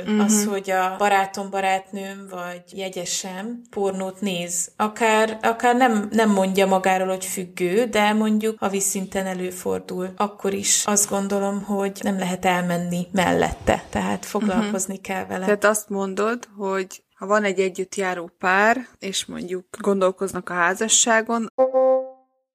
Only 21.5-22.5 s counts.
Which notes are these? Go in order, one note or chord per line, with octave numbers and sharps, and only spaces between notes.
C4
C4